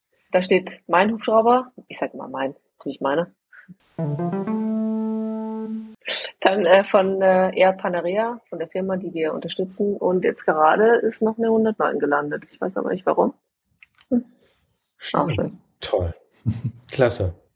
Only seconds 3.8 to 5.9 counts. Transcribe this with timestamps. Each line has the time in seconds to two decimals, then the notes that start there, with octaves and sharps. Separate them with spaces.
3.99 E3
4.04 D3
4.19 F3
4.32 G3
4.47 A3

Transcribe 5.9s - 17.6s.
Dann äh, von äh, Air Panarea, von der Firma, die wir unterstützen. Und jetzt gerade ist noch eine 109 gelandet. Ich weiß aber nicht warum. Hm. Auch schön. Toll. Klasse.